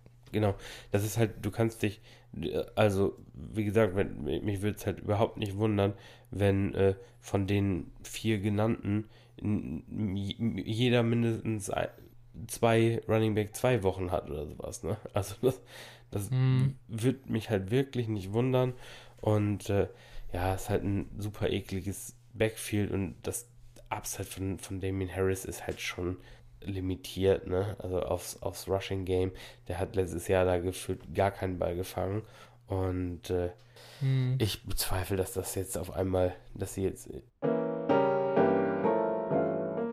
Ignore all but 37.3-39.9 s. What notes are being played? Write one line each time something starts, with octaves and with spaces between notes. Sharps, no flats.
E3 A#3 C#4
C#3 G3 C#4 G4 A#4
G2 E3 A#3 C#4 G4
F3 A3 E4 A#4 C#5
G2 E3 A3 C#4 F4
A#3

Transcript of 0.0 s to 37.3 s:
genau. Das ist halt, du kannst dich, also wie gesagt, wenn, mich würde es halt überhaupt nicht wundern, wenn äh, von den vier genannten jeder mindestens ein, zwei Running Back zwei Wochen hat oder sowas, ne? Also das, das hm. würde mich halt wirklich nicht wundern und äh, ja, ist halt ein super ekliges Backfield und das Upside von, von Damien Harris ist halt schon limitiert, ne? Also aufs, aufs Rushing Game. Der hat letztes Jahr da gefühlt gar keinen Ball gefangen. Und äh, hm. ich bezweifle, dass das jetzt auf einmal, dass sie jetzt